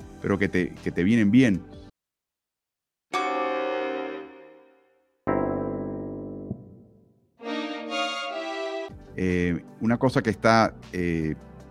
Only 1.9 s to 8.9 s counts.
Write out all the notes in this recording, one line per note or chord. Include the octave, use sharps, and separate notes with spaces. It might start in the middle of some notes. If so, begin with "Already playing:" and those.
D#2 C#4 F#4 C5 C#5 D6
G1 C4 E4 A#5
A#3 D4 D#4 A#4
C#5 F5 C#6 D#6 F6
E4 G4 E5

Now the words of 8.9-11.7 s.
Eh, una cosa que está, eh,